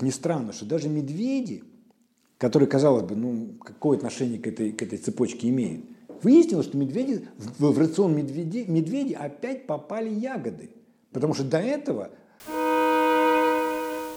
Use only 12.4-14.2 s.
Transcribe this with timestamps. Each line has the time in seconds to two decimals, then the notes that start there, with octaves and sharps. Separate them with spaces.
12.51 D#4 B4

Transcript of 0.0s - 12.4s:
ни странно, что даже медведи, которые, казалось бы, ну, какое отношение к этой, к этой цепочке имеют, выяснилось, что медведи, в, в рацион медведей, медведей опять попали ягоды. Потому что до этого